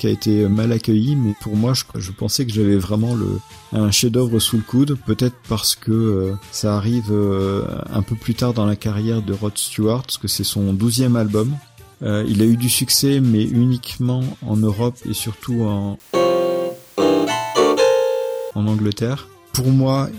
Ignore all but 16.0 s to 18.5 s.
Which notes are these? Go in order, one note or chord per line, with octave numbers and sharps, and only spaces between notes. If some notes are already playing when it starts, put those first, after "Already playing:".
C2 F3 C#5
G2 D#3 E3
E5 F#5 A5 B5 C6
D2 A3 F#4 A#4 D5 B5
A4 A#4 C5 G#5 A5